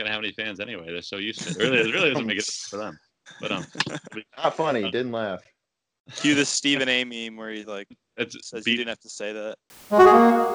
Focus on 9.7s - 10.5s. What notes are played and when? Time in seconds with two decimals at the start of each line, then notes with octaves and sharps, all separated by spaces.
9.92 G#3
9.99 F#4
10.05 G#4
10.12 A#3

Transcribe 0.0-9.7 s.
going to have any fans anyway. They're so used to it. It really, it really doesn't make it for them. But um, Not funny. Uh, Didn't laugh. Cue the Stephen A. meme where he like it's says you beat, didn't have to say that.